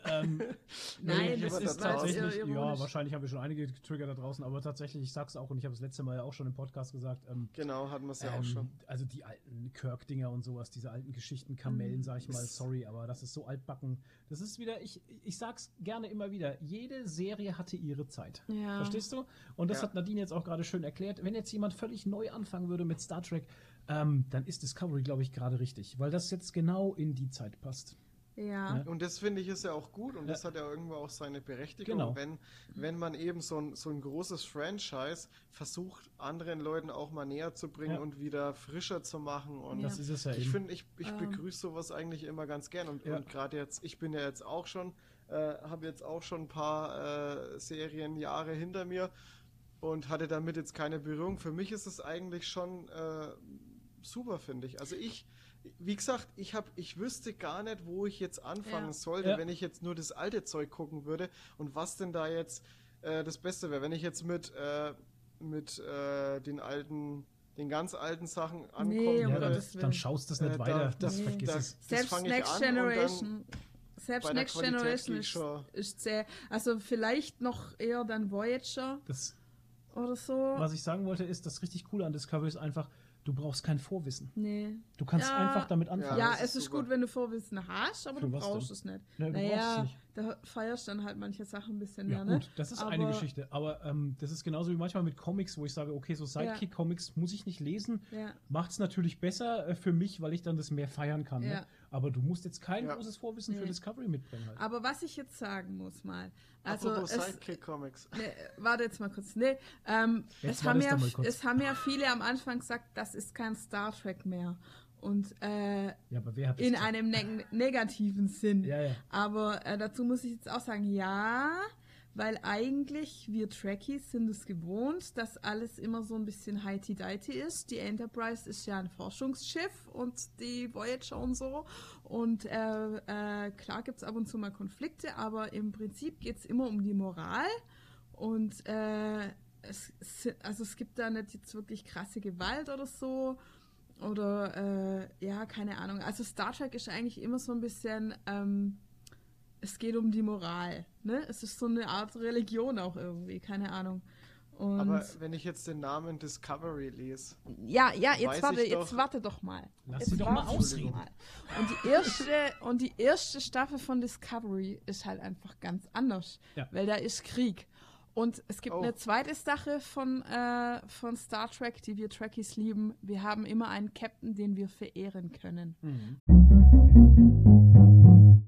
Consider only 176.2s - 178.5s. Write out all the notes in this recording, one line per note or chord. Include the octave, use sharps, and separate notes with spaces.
C2 F3
G3
C2
C4
C2
A#3
G#1 A#3
G#2 G#3
G#2 G3
G#2 F3